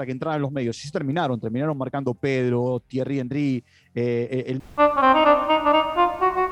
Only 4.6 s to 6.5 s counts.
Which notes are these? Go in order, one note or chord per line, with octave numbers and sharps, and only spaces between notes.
D4
C#4
C4
D#4
D4
D#4
D4
D#4
F4
F#4
F#4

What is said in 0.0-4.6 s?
que entraran en los medios. Y se terminaron, terminaron marcando Pedro, Thierry Henry, el